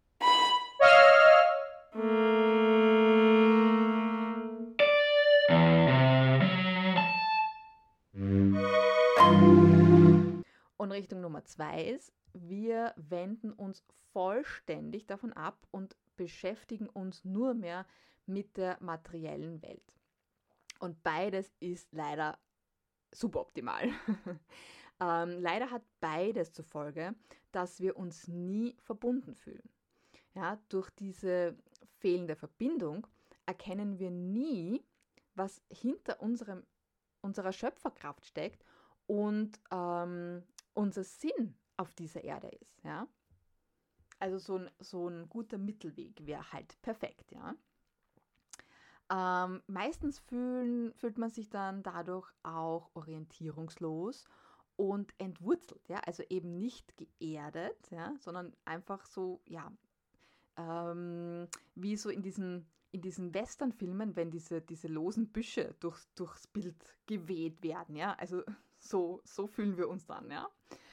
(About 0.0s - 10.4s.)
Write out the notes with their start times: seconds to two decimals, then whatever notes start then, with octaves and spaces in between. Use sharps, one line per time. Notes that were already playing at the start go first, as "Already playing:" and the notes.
0.22 B5
0.79 C#5 D#5 F5 E6 F6
1.97 A3 A#3
4.80 D5
5.50 E2
5.88 C3
6.42 F#3
6.98 A5
8.12 G2
8.50 B4 D#5 C#6
9.16 G2 E3 A#3 F4 D5 C6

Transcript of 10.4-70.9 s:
Und Richtung Nummer zwei ist, wir wenden uns vollständig davon ab und beschäftigen uns nur mehr mit der materiellen Welt. Und beides ist leider suboptimal. ähm, leider hat beides zur Folge, dass wir uns nie verbunden fühlen. Ja, durch diese fehlende Verbindung erkennen wir nie, was hinter unserem, unserer Schöpferkraft steckt und ähm, unser Sinn auf dieser Erde ist. Ja? Also so ein, so ein guter Mittelweg wäre halt perfekt. Ja? Ähm, meistens fühlen, fühlt man sich dann dadurch auch orientierungslos und entwurzelt, ja, also eben nicht geerdet, ja, sondern einfach so, ja, ähm, wie so in diesen, in diesen Westernfilmen, wenn diese, diese losen Büsche durchs, durchs Bild geweht werden, ja, also so, so fühlen wir uns dann, ja.